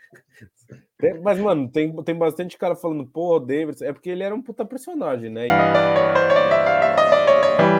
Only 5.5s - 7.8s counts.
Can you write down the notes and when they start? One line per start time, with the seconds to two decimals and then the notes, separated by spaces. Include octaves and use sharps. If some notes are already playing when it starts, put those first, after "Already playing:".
Already playing: G2 E3 G3 F5 F#5
5.59 D#5
5.75 D5
5.96 C#5
6.15 C5
6.30 C#5
6.36 D5
6.51 E5
6.66 F5
6.82 E5
6.98 D#5
7.12 D5
7.27 C#5
7.43 C#5
7.59 E3 G3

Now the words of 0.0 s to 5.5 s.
mas, mano, tem, tem bastante cara falando, pô, o Daverson. É porque ele era um puta personagem, né?